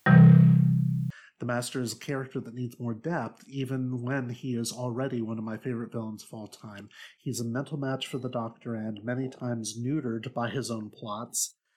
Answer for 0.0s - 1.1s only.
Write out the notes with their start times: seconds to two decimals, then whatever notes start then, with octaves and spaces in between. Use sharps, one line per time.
0.06 C3 E3 G3